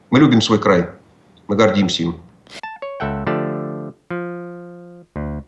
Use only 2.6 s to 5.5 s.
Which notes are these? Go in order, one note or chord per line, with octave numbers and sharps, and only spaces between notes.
A5
C#5
C#2 A4 E5 F#5 G5
D3 F3 A3 G4 D5 A5
F3
D2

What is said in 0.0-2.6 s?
Мы любим свой край, мы гордимся им.